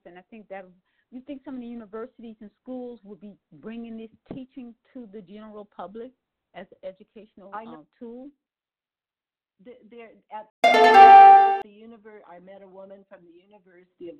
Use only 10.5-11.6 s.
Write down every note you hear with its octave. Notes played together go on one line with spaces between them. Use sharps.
F5
A4
A4
G4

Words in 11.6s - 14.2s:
the univer I met a woman from the University of